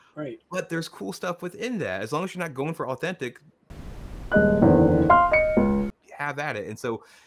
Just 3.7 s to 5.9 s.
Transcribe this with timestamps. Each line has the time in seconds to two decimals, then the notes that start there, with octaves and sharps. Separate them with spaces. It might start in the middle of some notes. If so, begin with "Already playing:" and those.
4.32 D#1 G#3 D#5 F#6
4.62 F#1 E2 D3 D#3 C5
5.10 F5 C6 F6
5.31 D#5 C#7
5.57 C#2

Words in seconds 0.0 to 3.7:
Right. But there's cool stuff within that. As long as you're not going for authentic,